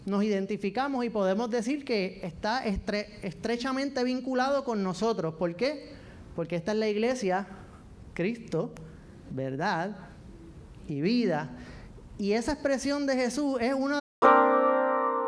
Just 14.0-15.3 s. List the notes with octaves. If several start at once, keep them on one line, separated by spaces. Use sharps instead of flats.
A#3 C4 D4 A#4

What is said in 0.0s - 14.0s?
nos identificamos y podemos decir que está estrechamente vinculado con nosotros. ¿Por qué? Porque esta es la iglesia, Cristo, verdad y vida. Y esa expresión de Jesús es uno